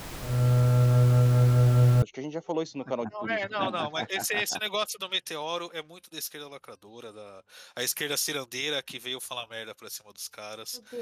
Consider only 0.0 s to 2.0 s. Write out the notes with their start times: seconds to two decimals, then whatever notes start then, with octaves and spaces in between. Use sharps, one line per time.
0.19 B2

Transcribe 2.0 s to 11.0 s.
Acho que a gente já falou isso no canal de Não, é, não, não, mas esse, esse negócio do meteoro é muito da esquerda lacradora, da a esquerda cirandeira que veio falar merda pra cima dos caras.